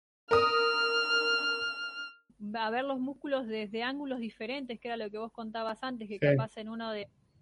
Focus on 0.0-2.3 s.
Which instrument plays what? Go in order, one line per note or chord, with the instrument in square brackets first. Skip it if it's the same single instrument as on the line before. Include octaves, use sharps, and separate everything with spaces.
[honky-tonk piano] A#4 D#6 [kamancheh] F6